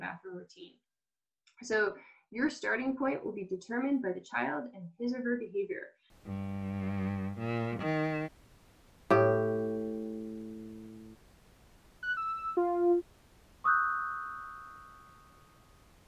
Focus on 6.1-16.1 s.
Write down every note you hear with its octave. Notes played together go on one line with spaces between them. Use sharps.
G2
A#2
D#3
A2 G4
F#6
E6
F4
C#6 D#6 E6 F#6 G6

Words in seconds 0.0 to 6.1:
bathroom routine. So your starting point will be determined by the child and his or her behavior.